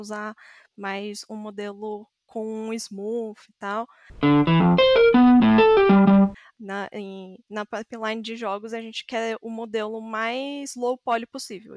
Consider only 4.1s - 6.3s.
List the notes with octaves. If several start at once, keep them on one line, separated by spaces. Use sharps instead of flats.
D3
E3
F2
C5
A#4
B3
A2
A4
G4
G3
G3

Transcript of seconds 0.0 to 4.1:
usar mais um modelo com um smooth e tal.